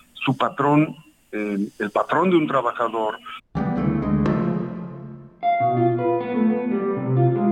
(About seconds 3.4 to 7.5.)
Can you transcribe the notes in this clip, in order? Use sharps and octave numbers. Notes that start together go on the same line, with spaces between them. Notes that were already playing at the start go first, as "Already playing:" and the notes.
E3 G3 A#3 B3
D2 C#3 E3 A3
D2 G#3
C#3 F3 A3
F5
B2
F4
B4
B3
A3
B3
G3
C3
F4
G#3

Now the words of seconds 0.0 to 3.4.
su patrón, eh, el patrón de un trabajador,